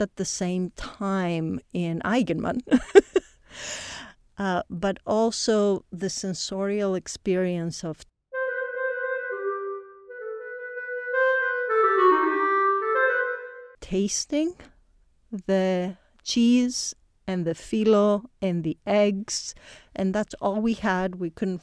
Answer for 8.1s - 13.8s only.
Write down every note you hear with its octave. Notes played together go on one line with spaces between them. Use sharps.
C5
B4
C5
B4
C5
B4
C5
B4
G4
G4
B4
A4
B4
B4
B4
B4
C5
B4
A4
G4
F#4
D#4
G4
A4
C5
B4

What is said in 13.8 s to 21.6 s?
tasting the cheese and the phyllo and the eggs. And that's all we had. We couldn't